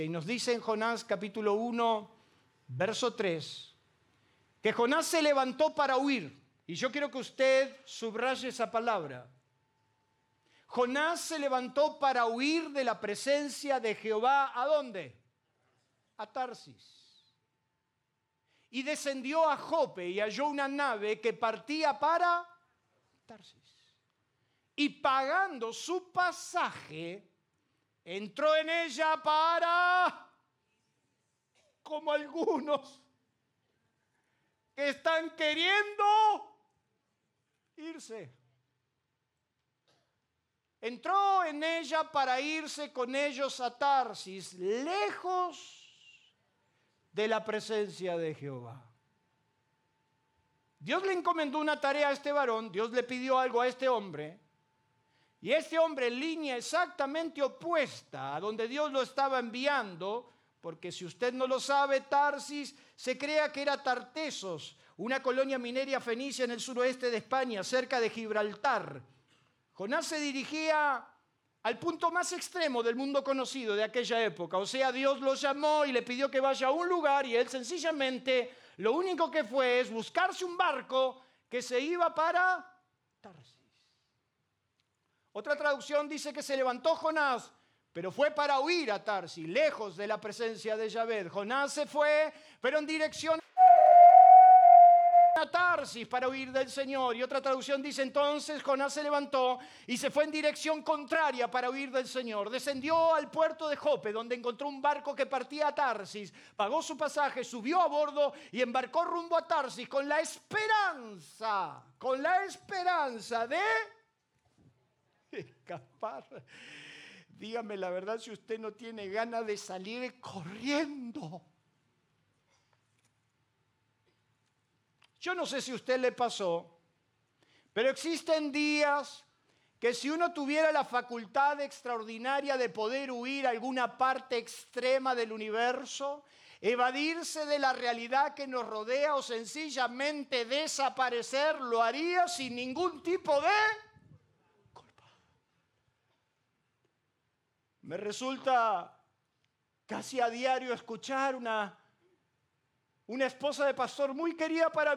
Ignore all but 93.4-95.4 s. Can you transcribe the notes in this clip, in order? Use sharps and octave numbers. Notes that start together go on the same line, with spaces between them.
F#5
F5
D#5
F5
F#5
F5
F5